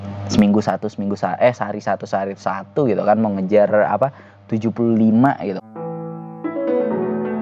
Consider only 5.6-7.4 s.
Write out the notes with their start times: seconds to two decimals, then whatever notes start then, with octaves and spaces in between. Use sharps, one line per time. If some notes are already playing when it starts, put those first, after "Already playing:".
Already playing: A2
5.76 E3
6.44 E4
6.56 C#4
6.67 B3
6.80 A3
6.90 E2 F#3
6.95 B2
7.02 A3
7.25 A3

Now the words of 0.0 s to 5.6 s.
seminggu satu seminggu sa eh sehari satu sehari satu gitu kan. Mau ngejar apa 75 gitu.